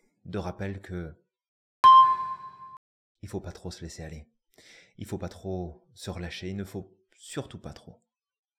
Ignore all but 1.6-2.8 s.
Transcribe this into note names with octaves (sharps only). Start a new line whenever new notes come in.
C6